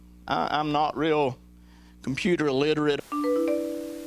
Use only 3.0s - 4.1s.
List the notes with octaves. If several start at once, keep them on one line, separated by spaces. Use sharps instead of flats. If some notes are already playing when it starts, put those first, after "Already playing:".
D4
B4
E4
D5